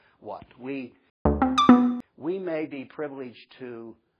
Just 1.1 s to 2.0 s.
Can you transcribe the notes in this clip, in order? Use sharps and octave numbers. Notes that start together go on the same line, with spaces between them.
D2
C4
D6
B3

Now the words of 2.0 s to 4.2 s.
we may be privileged to